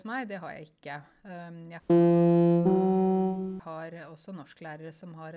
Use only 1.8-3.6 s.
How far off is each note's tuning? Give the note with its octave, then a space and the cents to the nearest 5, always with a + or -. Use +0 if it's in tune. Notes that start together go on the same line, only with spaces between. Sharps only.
F3 -35
F#3 +35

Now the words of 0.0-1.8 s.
meg. Det har jeg ikke. Jeg